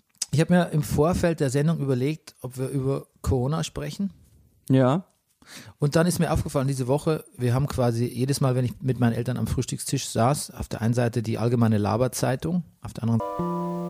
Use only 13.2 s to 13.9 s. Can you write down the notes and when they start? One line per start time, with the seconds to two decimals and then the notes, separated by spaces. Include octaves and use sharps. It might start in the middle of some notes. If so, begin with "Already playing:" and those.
Already playing: D#4 B4 D5 F5
13.39 F3